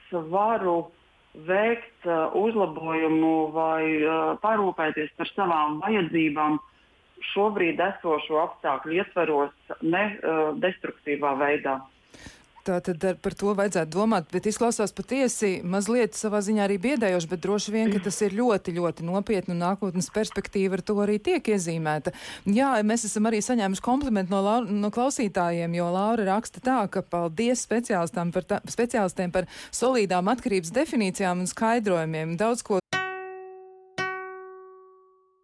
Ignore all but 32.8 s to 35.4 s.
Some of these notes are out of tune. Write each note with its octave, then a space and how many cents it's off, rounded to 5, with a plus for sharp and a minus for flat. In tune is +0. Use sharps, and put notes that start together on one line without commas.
F#4 +30
F#4 +30